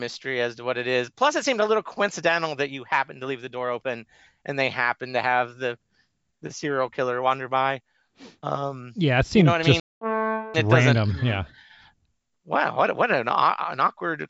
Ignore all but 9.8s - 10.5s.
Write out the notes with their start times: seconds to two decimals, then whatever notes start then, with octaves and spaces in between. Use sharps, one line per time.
10.03 A3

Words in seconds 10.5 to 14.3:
mean? It random. Yeah. wow, what what an, an awkward